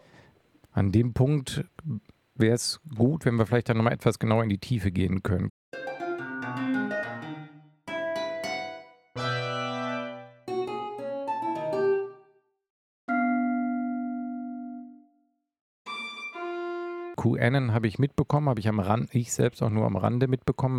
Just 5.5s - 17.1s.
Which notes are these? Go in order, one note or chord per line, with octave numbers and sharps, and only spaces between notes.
C5
G5
F4
C3
B2
C4
G#3
D#5
A#2
D#3
E4
B4
F#5
B2 B4 D5 E5 G5 B6
F#4
G#4
C#4
A5
E4
D#3
G4
B3 D4 F5 F6 B6 C7
D6
F4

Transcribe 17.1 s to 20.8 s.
QAnon habe ich mitbekommen, habe ich am Rand, ich selbst auch nur am Rande mitbekommen.